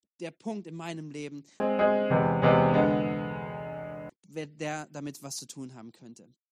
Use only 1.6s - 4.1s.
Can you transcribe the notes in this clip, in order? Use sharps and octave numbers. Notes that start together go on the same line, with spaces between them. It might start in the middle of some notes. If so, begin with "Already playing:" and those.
Already playing: G#3 C4 G#4
G#3 C4 G#4
E2 C3 G#3 B3
E2 C3 G#3 B3
D3 G#3 B3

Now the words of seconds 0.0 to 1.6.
der Punkt in meinem Leben,